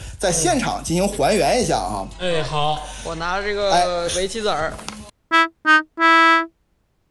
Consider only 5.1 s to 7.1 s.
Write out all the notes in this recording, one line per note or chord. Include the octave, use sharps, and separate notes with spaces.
E4
D#4
E4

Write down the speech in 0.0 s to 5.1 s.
在现场进行还原一下啊。哎，好，我拿这哎个围棋子儿，